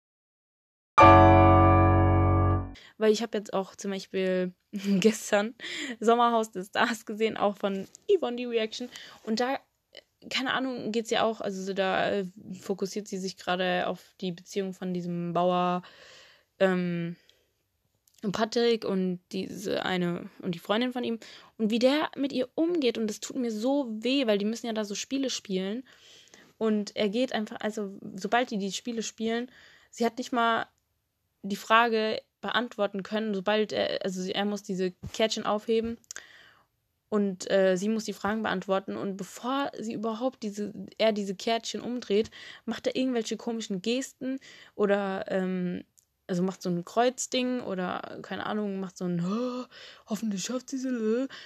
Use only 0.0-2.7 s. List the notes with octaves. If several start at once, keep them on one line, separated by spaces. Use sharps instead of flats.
F#1 E4 C#5 F#5 A5 D6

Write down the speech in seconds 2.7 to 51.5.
weil ich habe jetzt auch zum Beispiel gestern Sommerhaus des Stars gesehen, auch von Yvonne die Reaction. Und da, keine Ahnung, geht ja auch, also da äh, fokussiert sie sich gerade auf die Beziehung von diesem Bauer, ähm, Patrick und diese eine und die Freundin von ihm. Und wie der mit ihr umgeht und das tut mir so weh, weil die müssen ja da so Spiele spielen. Und er geht einfach, also sobald die die Spiele spielen, sie hat nicht mal die Frage beantworten können, sobald er, also er muss diese Kärtchen aufheben und äh, sie muss die Fragen beantworten und bevor sie überhaupt diese, er diese Kärtchen umdreht, macht er irgendwelche komischen Gesten oder ähm, also macht so ein Kreuzding oder keine Ahnung, macht so ein oh, hoffentlich schafft sie es.